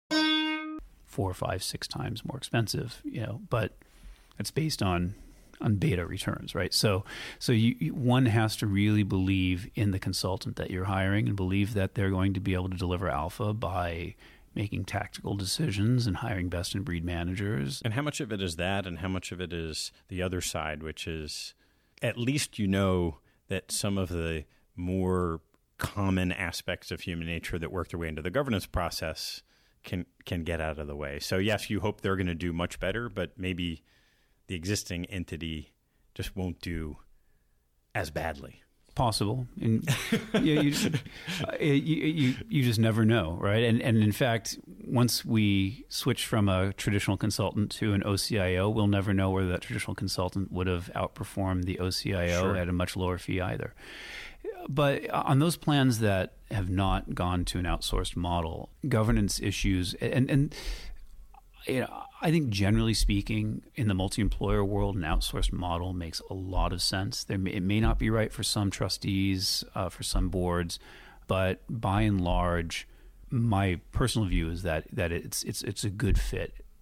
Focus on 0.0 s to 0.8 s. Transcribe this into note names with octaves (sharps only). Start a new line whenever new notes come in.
D#4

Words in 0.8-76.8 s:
four, five, six times more expensive, you know, but it's based on on beta returns, right? So, so you, you, one has to really believe in the consultant that you're hiring and believe that they're going to be able to deliver alpha by making tactical decisions and hiring best in breed managers. And how much of it is that, and how much of it is the other side, which is at least you know that some of the more common aspects of human nature that work their way into the governance process can can get out of the way. So yes, you hope they're going to do much better, but maybe the existing entity just won't do as badly. Possible, and yeah, you, uh, you, you, you just never know, right? And and in fact, once we switch from a traditional consultant to an OCIO, we'll never know whether that traditional consultant would have outperformed the OCIO Sure. at a much lower fee either. But on those plans that have not gone to an outsourced model, governance issues and and you know, I think generally speaking, in the multi-employer world, an outsourced model makes a lot of sense. There may, it may not be right for some trustees, uh, for some boards, but by and large, my personal view is that that it's it's it's a good fit